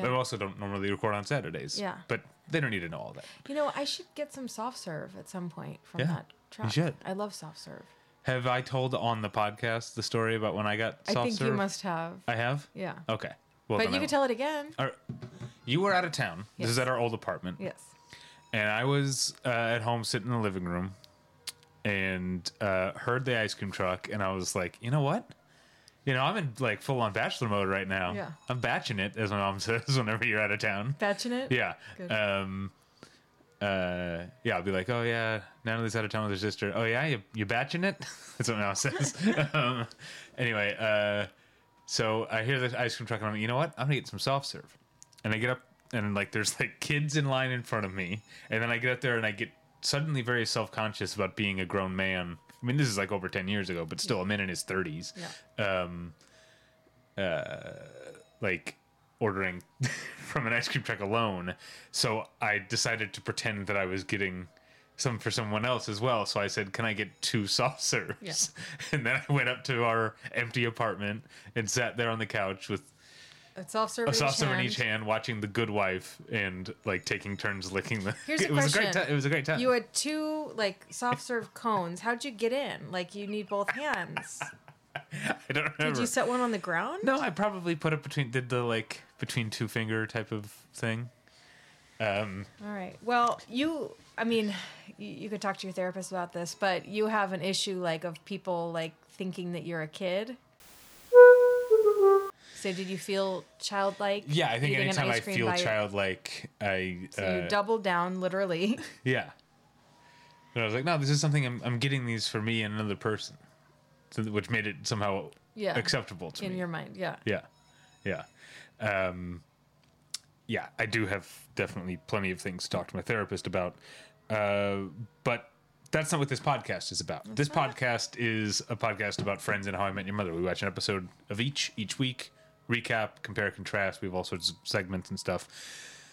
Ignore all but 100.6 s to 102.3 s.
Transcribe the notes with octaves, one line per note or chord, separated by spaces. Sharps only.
B4
A4
G#4
G4